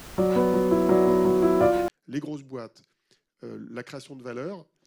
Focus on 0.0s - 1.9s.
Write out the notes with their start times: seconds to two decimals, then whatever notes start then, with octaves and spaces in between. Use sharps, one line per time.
0.18 F#3 D5
0.36 B3
0.54 F#3
0.71 E4
0.89 F#3 D5
1.07 B3
1.25 F#3
1.42 E4
1.61 F4 D5